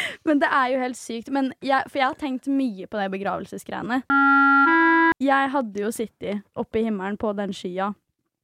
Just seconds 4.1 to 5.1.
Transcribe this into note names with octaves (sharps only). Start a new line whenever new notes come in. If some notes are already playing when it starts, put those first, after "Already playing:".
Already playing: C#4
E4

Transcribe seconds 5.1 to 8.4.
Jeg hadde jo sittet oppe i himmelen på den skya,